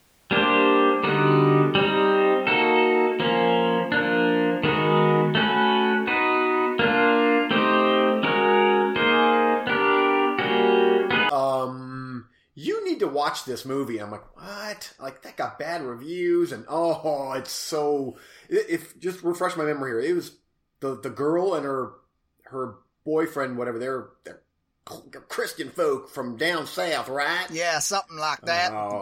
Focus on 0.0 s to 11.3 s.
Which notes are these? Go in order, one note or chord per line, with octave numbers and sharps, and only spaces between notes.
G3 A#3 D4 G4 C5
D3 G3 B3 D#4 F#4
G3 C4 D#4
A#3 D#4 F#4 A4
F3 A#3 C#4
F3 A#3 D4
D#3 G#3 B3 D#4 F#4
A3 C#4 F#4 B4
B3 D#4 F#4 B4
A#3 D4 F4
A3 C4 D#4 G4 C5
G#3 C#4 F#4 A#4 C#5
A#3 D#4 G#4 C5
B3 D4 G4 A#4
G3 A#3 C#4 F#4
B3 D#4 G#4 B4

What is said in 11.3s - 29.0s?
um, you need to watch this movie. I'm like, what? Like that got bad reviews, and oh, it's so. If just refresh my memory here, it was the the girl and her her boyfriend, whatever. They're they're Christian folk from down south, right? Yeah, something like that. Oh,